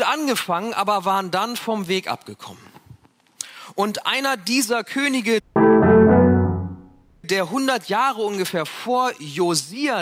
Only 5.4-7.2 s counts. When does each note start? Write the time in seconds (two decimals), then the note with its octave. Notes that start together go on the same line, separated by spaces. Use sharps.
5.56 A3 E4 G4
5.82 F#2 A3
6.08 F#2 B3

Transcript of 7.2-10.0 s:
der 100 Jahre ungefähr vor Josia